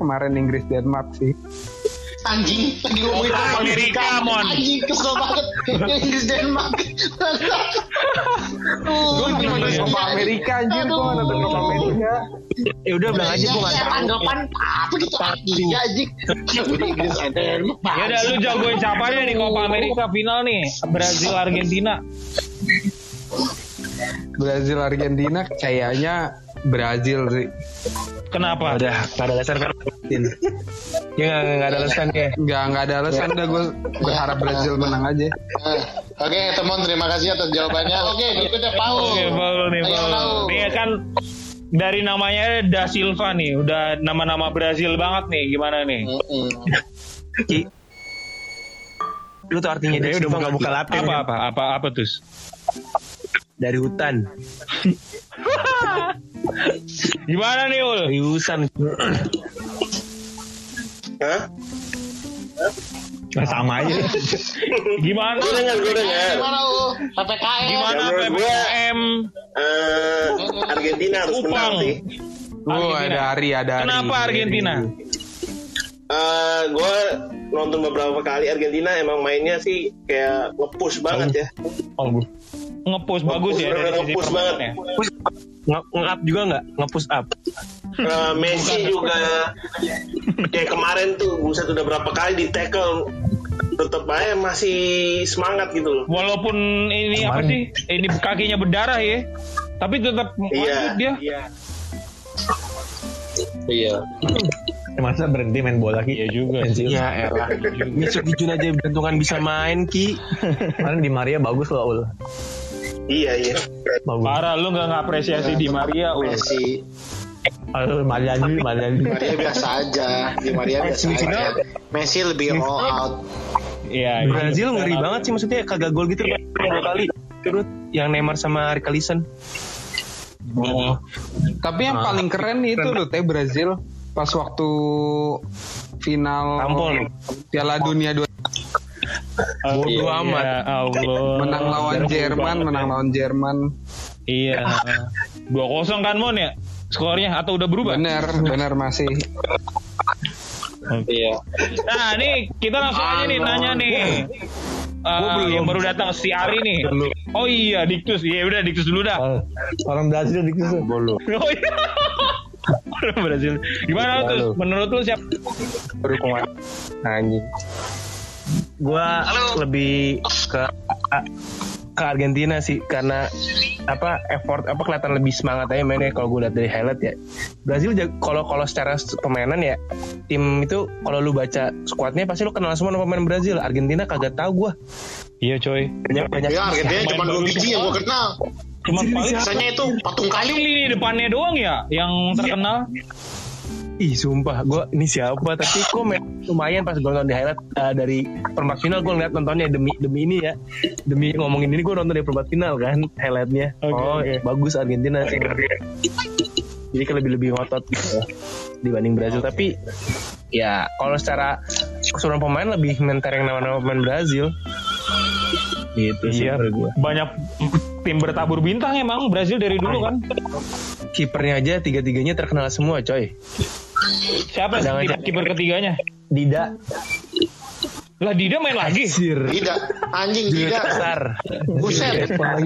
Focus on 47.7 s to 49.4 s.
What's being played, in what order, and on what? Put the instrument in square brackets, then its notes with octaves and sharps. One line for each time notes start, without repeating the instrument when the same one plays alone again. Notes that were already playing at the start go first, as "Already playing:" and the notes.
[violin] C#7
[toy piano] D6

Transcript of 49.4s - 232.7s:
lu tuh artinya dia udah buka-buka latte Apa apa apa apa tuh? dari hutan. Gimana nih Ul? Seriusan. Hah? nah, sama aja Gimana? Gue dengar, gue dengar. Gimana lu PPKM Gimana Ya, PPKM? Eh, Argentina harus menang sih. Oh ada Ari ada Ari. Kenapa Argentina? Eh, gue nonton beberapa kali Argentina emang mainnya sih kayak nge-push banget ya. oh gue Ngepush bagus ya dari sisi Nge-push permainannya. Nge-up juga nggak? Nge-push up. Eh, Messi juga kayak kemarin tuh buset udah berapa kali di tackle tetap aja masih semangat gitu loh. Walaupun ini apa Kemarin- sih? Ini kakinya berdarah ya. Tapi tetap Iya. dia. Iya. Eh, masa berhenti main bola ki Iya juga Pensiun. Ya elah. Besok Jun aja bentukan bisa main Ki. kemarin di Maria bagus loh ul Iya iya. bagus Parah lu nggak ngapresiasi di Maria. Messi Aduh, Maria Andi Maria Maria biasa aja di Maria biasa aja Messi lebih roll out Iya. Brazil iya. ngeri banget sih maksudnya kagak gol gitu kan dua kali turut yang Neymar sama Rikalison. Oh. Tapi yang paling keren itu loh teh Brazil pas waktu final Tampol. Piala Dunia Bodo Bodo amat. Ya Allah. menang lawan Jerman, menang lawan Jerman. Iya. Dua kosong kan Mon ya? Skornya atau udah berubah? Bener, bener masih. Iya. Nah, nih kita langsung aja nih nanya nih. Eh, yang baru datang si Ari nih. Oh iya, Diktus. Iya udah Diktus dulu dah. Orang- Orang Brazil di situ. Bolu. Oh iya. Orang Brazil. Gimana Lalu. tuh? Menurut lu siapa? Berhukuman. Anjing. Gua lebih ke ke Argentina sih karena apa effort apa kelihatan lebih semangat aja mainnya kalau gue lihat dari highlight ya Brazil kalau kalau secara permainan ya tim itu kalau lu baca squadnya pasti lu kenal semua nama pemain Brazil Argentina kagak tahu gua Iya coy. banyak banyak Ya, Argentina cuma dua biji yang gue kenal. Cuma paling Sisanya itu patung kayu. paling lini depannya doang ya yang terkenal. Ih sumpah gue ini siapa? Tapi kok main lumayan pas gue nonton di highlight eh, dari perempat final gue ngeliat nontonnya demi demi ini ya. Demi ngomongin ini gue nonton di perempat final kan highlightnya. Oke, oh oke. bagus Argentina sih. Jadi kan lebih lebih ngotot gitu dibanding Brazil. Tapi ya kalau secara keseluruhan pemain lebih mentereng nama-nama pemain Brazil. Gitu sih Iya, gue banyak tim bertabur bintang emang Brazil dari dulu kan. kipernya aja tiga-tiganya terkenal semua coy Siapa kiper ketiganya? Dida. Lah Dida main lagi. Sir Tidak. Anjing tidak. besar Buset.